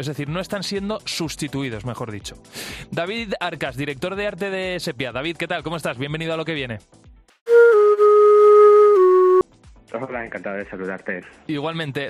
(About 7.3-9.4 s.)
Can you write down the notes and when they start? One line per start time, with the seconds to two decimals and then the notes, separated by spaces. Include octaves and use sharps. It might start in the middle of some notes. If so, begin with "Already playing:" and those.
7.48 A#4
7.73 G#4
7.97 G#4
8.96 F#4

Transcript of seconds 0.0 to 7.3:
Es decir, no están siendo sustituidos, mejor dicho. David Arcas, director de arte de Sepia. David, ¿qué tal? ¿Cómo estás? Bienvenido a lo que viene.